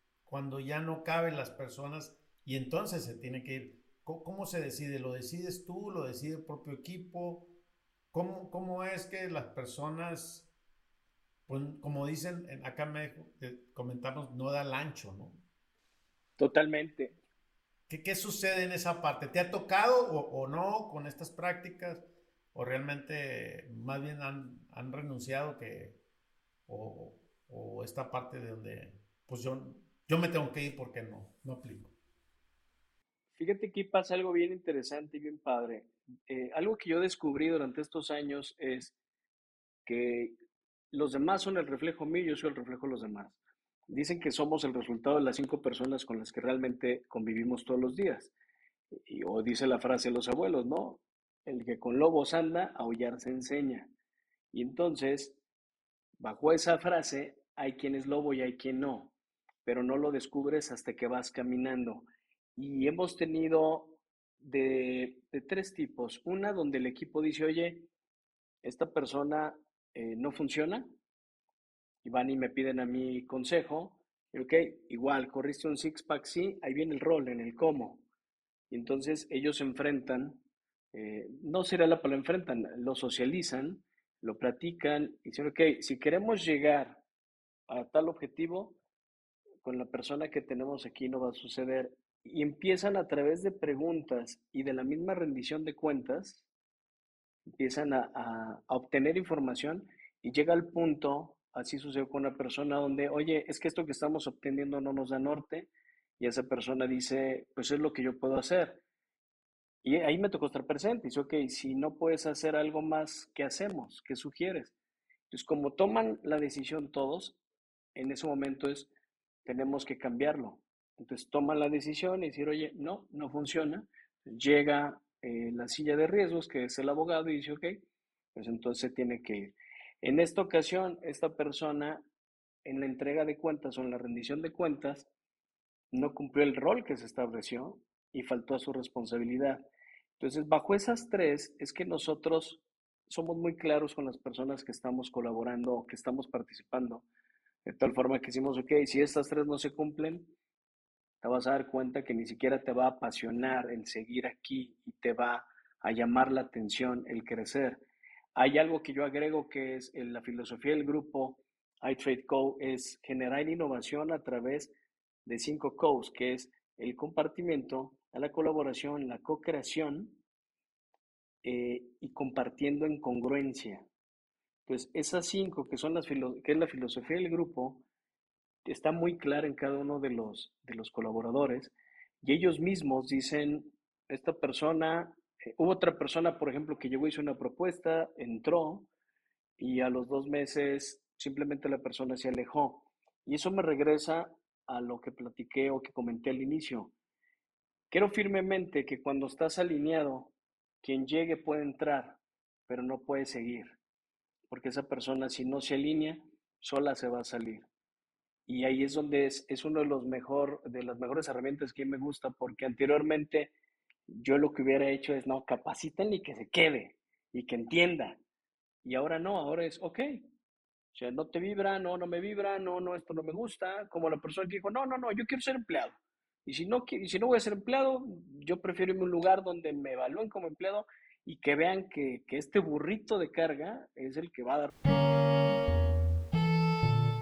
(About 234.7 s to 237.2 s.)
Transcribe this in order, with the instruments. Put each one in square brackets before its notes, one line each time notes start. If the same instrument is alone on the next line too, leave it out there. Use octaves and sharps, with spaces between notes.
[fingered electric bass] D3 G3 [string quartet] A#3 C#4
[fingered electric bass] E2
[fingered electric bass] E3 [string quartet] A4
[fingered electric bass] A#2 D3